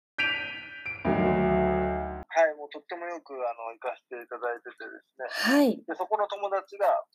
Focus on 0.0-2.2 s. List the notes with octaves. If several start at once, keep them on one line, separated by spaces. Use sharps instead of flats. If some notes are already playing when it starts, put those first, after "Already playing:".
G6 B6 D7 D#7 F7
D7
D2 D#3 F#3